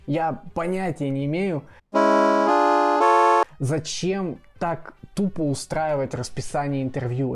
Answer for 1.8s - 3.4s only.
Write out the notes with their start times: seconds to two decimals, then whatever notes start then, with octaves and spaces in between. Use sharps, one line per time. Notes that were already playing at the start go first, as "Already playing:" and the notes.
1.94 G#3 C#4 E4
2.46 D4 F4 G#4
3.00 F4 A4 C#5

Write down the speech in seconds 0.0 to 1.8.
Я понятия не имею,